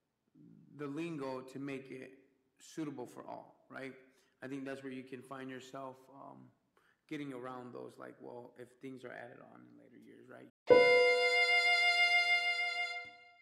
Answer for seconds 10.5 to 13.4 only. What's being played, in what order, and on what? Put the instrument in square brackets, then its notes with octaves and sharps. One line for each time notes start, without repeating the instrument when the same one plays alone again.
[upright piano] B4 [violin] F5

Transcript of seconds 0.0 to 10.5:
the lingo to make it suitable for all, right? I think that's where you can find yourself um, getting around those, like, well, if things are added on in later years, right?